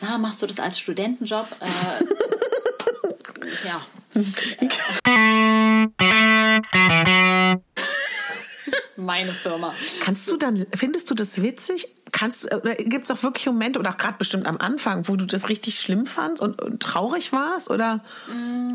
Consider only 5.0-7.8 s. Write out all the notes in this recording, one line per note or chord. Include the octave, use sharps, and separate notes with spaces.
B3
A3
F#3
A3
F#3
E3
F#3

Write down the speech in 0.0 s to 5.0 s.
Na, machst du das als Studentenjob? Äh, ja.